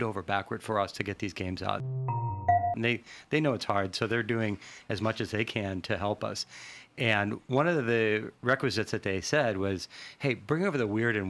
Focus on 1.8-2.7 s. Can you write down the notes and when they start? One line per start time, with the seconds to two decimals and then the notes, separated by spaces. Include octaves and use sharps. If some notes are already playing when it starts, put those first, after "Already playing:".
Already playing: C3
2.08 A#2 A#5
2.29 G2
2.48 G2 F5